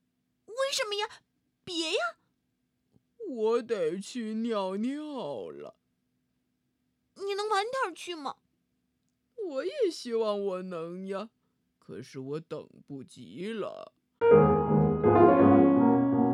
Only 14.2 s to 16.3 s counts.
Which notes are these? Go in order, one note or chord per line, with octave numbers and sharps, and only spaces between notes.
A#4
D#2 D#3 G#3 B3 G#4
D#2 D#3 G#3 B3
G#2 F3 G#3 B3 G#4
F4
C#4
G#2 F3 G#3 B3 C#4
B2 A#3
B2 A#3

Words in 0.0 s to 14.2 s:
：“为什么呀？别呀！我得去尿尿了。你能晚点去吗？我也希望我能呀，可是我等不及了。